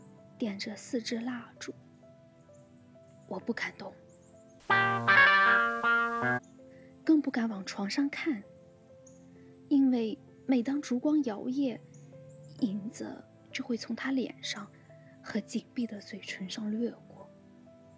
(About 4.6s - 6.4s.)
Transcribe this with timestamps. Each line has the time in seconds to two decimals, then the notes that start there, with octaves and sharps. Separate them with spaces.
4.70 A#2 G4
5.08 G3 D5
5.17 C#5
5.27 D5
5.46 A#3
5.84 A#3
6.22 B2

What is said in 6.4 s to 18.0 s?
更不敢往床上看，因为每当烛光摇曳，影子就会从他脸上和紧闭的嘴唇上掠过，